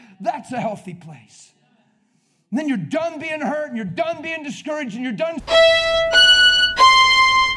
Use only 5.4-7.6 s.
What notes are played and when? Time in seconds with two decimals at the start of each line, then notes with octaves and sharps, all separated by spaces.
5.51 E5
6.13 F#6
6.77 C6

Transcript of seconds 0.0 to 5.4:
That's a healthy place. And then you're done being hurt and you're done being discouraged and you're done